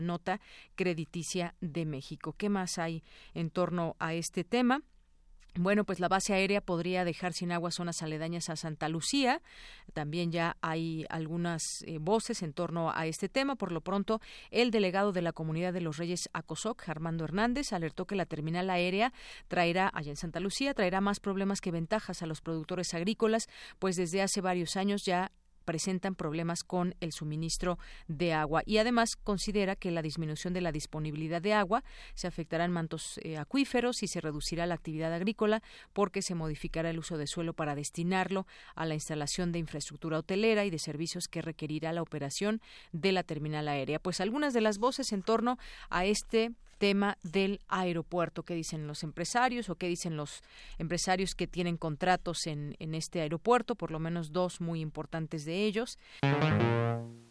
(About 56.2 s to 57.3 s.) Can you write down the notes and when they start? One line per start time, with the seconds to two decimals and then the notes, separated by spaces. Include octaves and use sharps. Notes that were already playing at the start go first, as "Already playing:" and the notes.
56.23 C#3
56.32 D3
56.41 D#3
56.50 G#2
56.60 A#2